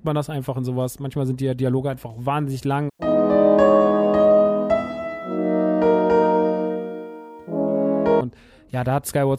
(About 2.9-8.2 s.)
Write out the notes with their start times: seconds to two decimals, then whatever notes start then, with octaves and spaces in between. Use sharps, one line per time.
3.02 E3 G#3 B3 D#4 D#5
3.30 D5
3.58 C#5
4.14 D#5
4.70 E5
5.25 F#3 A#3 D#4
5.82 A#4
6.10 A#4
7.49 E3 G#3 C#4
8.06 A#4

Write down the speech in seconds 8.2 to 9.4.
und ja, da hat Skyward